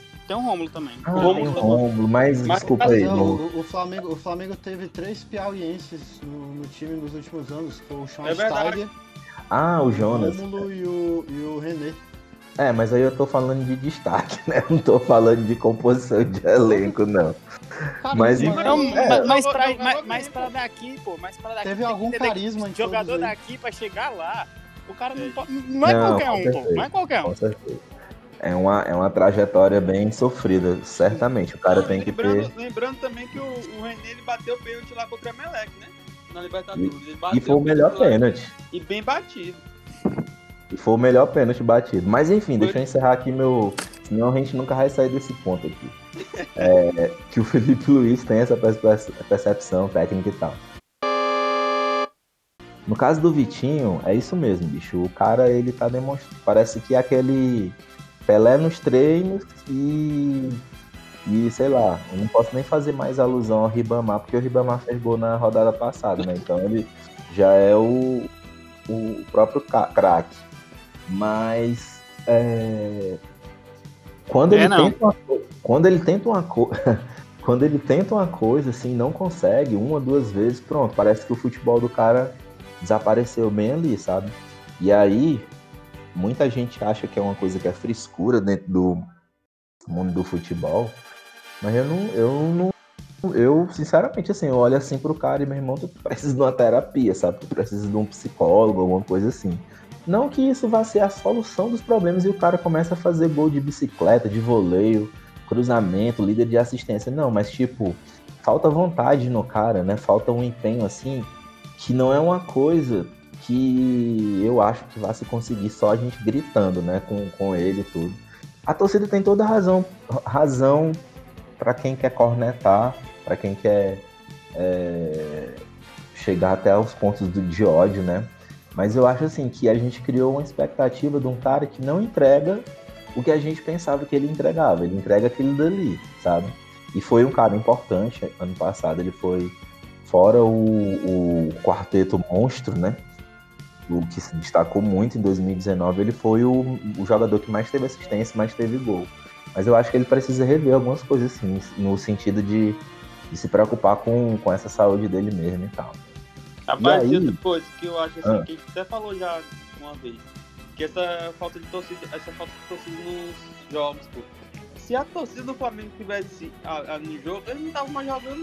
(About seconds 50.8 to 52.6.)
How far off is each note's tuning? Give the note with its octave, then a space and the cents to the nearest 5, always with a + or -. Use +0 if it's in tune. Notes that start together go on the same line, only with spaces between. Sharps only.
C4 +0 G#4 +0 D5 +0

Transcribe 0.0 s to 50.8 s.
Tem um Rômulo também. Ah, Rômulo tem o também. Rômulo, mas, Mas- desculpa mas aí. Não, o, o Flamengo, o Flamengo teve três piauienses no, no time nos últimos anos. Foi o É Schweinsteiger, verdade. Ah, o o Jonas. Rômulo e o, e o René. É, mas aí eu tô falando de destaque, né? Não tô falando de composição de elenco, não. Carisma, Mas? Não, É. mas, mas, pra, mas, mas pra daqui, pô, mas pra daqui. Teve tem algum carisma em Jogador daqui pra chegar lá, o cara não, É. pode- não é Não, qualquer um, pô. Não é qualquer um. Com certeza. É uma, é uma trajetória bem sofrida, certamente. O cara Ah, tem que lembrando, ter. lembrando também que o, o René ele bateu o pênalti lá contra o Emelec, né? Na Libertadores. Ele E bateu foi o melhor lá pênalti. E bem batido. E foi o melhor pênalti batido. Mas enfim, Foi. deixa eu encerrar aqui meu. Senão a gente nunca vai sair desse ponto aqui. É, que o Felipe Luiz tem essa perce- percepção técnica e tal.